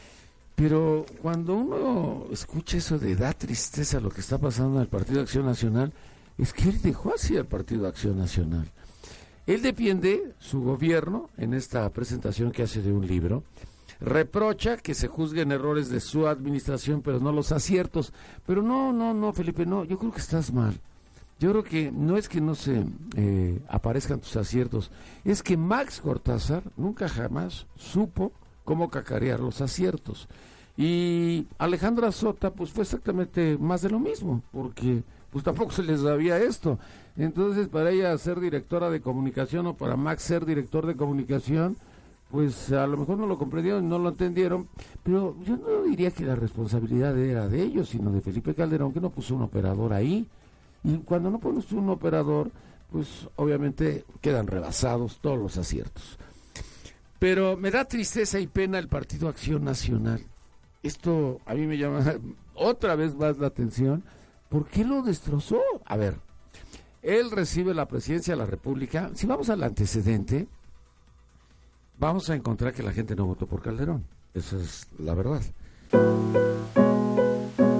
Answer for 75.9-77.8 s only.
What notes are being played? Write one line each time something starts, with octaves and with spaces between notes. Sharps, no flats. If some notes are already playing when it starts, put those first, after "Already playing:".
A2 F#3 B4
B4
B2 G#3 C#5
B4
B2 G#3 C#5